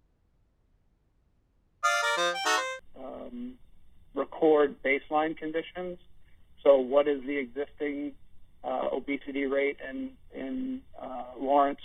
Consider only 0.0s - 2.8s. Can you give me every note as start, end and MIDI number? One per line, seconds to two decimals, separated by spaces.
1.84 2.02 74
1.84 2.02 77
1.84 2.02 87
2.03 2.16 70
2.03 2.16 74
2.17 2.29 53
2.17 2.29 72
2.34 2.41 79
2.45 2.56 63
2.45 2.56 66
2.45 2.56 69
2.57 2.74 72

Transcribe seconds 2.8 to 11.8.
um, record baseline conditions. So, what is the existing uh, obesity rate in in uh, Lawrence?